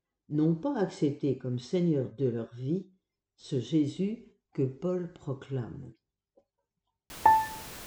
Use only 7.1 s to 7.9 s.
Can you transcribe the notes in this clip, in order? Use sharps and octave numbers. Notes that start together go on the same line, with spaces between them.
A5